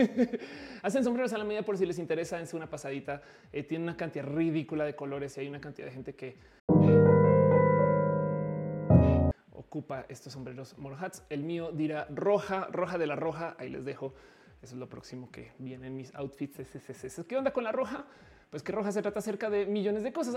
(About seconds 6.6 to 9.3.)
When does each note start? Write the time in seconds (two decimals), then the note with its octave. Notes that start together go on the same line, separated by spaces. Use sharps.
6.69 G#2 D#3 G3 A#3 B4
6.87 A#4
7.06 B4
7.24 C5
7.51 B4
7.79 C#5
8.90 E2 C#3 F#3 B3 D#5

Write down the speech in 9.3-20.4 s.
ocupa estos sombreros morhats. El mío dirá roja, roja de la roja. Ahí les dejo. Eso es lo próximo que viene en mis outfits. ¿Qué onda con la roja? Pues que roja se trata acerca de millones de cosas.